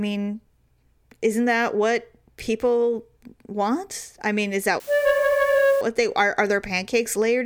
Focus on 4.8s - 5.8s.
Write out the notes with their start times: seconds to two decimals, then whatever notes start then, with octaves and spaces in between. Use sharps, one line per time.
4.88 D5
5.04 C#5
5.12 D5
5.20 C#5
5.28 D5
5.36 C#5
5.45 D5
5.52 C#5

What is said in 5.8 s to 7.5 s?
what they are? Are their pancakes layered